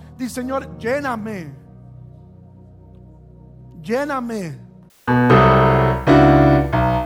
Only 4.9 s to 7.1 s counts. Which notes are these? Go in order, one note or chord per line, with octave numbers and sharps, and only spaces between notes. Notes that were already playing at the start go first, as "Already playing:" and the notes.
B2
C2 F#3 G3 A4 D#6
C#2 D4 E4 F#4
B1